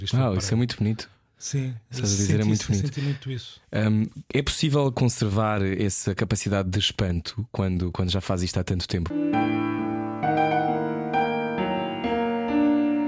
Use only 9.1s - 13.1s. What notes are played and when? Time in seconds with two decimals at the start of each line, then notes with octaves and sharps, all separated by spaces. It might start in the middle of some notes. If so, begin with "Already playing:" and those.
Already playing: E3 D4
9.33 A2 G5
9.78 A2
10.23 D#3 F#5
10.37 G5
10.51 F#5
10.68 A#3
11.13 A#3 G5
11.58 F#3
12.04 A#3
12.48 D4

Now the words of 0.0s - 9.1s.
Isto ah, isso é muito bonito. Sim, estás a dizer, é muito bonito. Senti muito isso. Um, é possível conservar essa capacidade de espanto quando, quando já faz isto há tanto tempo?